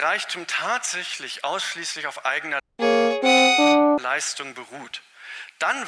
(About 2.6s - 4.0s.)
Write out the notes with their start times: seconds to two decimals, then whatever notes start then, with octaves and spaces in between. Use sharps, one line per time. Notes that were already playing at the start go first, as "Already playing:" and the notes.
2.80 A#3 G#4 C#5
3.23 C4 F#5 D#6
3.59 D4